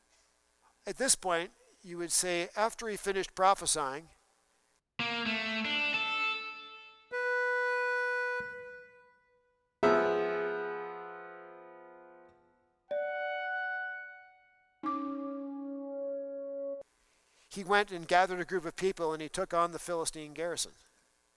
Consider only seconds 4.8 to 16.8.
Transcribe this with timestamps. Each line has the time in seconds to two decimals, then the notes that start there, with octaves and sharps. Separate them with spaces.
5.00 A#3
5.26 A3
5.65 D4
5.94 A4
7.12 B4
9.83 F3 B3 G#4 E5
12.91 D5 F#5
14.83 C#4 D#4 D6